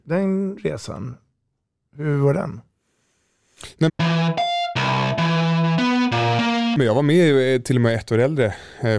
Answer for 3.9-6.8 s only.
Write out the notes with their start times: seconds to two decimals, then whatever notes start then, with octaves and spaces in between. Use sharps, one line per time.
4.00 E3
4.38 F5
4.76 C2
5.18 E3
5.78 B3
6.12 A#2
6.39 A#3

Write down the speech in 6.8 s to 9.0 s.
men jag var med eh, till och med ett år äldre eh,